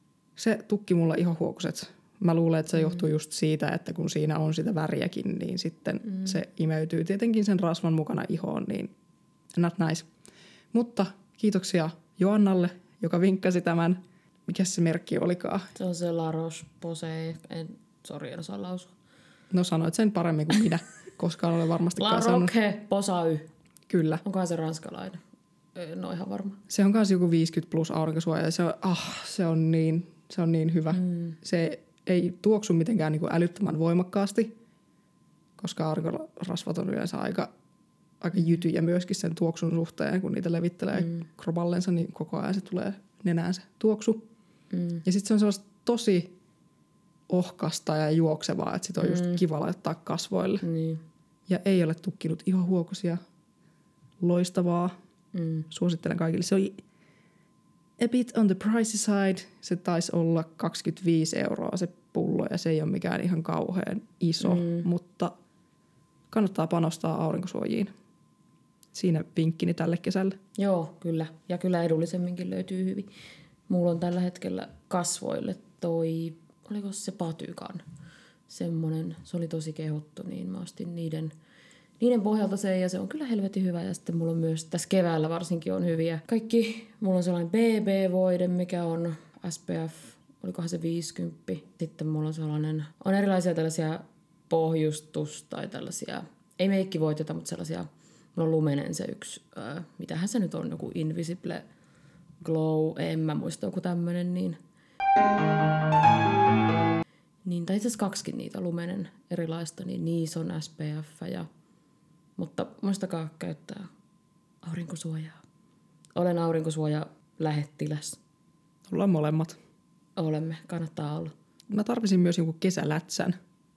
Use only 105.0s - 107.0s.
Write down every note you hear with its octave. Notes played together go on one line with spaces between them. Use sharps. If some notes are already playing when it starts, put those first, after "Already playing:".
Already playing: G5
G#3
D#3
D#3
D#3
A5
A2 G#5
G3
A2
E3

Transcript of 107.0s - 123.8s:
niin tai itse asiassa kaksikin niitä Lumenen erilaista, niin niissä on SPF ja mutta muistakaa käyttää aurinkosuojaa. Olen aurinkosuoja lähettiläs. Ollaan molemmat. Olemme, kannattaa olla. Mä tarvisin myös jonkun kesälätsän.